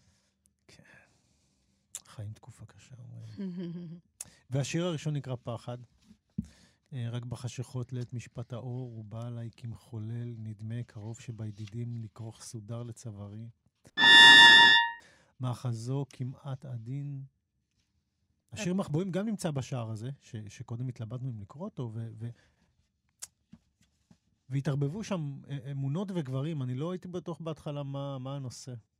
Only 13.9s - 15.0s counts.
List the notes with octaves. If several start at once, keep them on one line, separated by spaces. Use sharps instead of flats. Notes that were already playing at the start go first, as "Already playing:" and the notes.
A#5 A6